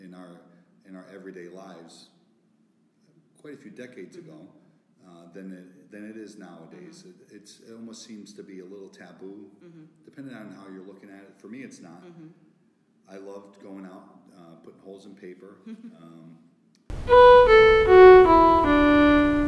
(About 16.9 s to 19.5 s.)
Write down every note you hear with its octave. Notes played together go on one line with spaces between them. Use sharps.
B4
A4
F#4
E4
D4